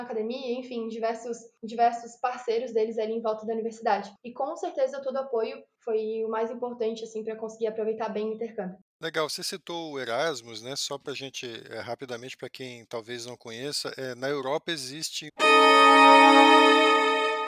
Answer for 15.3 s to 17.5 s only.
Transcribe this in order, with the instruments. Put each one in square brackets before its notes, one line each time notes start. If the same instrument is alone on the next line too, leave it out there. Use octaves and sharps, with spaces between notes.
[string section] C#4 D#4 [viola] A4 D#5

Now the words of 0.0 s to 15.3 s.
academia, enfim, diversos, diversos parceiros deles ali em volta da universidade. E com certeza todo apoio foi o mais importante assim para conseguir aproveitar bem o intercâmbio. Legal, você citou o Erasmus, né? Só para a gente, é, rapidamente, para quem talvez não conheça, é, na Europa existe